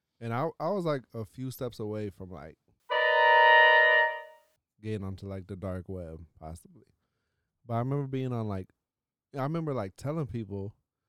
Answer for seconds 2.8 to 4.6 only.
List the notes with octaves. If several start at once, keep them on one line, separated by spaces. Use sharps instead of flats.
A#4 B4 D5 D#5 A#5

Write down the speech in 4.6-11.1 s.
getting onto like the dark web possibly, but I remember being on like, I remember like telling people,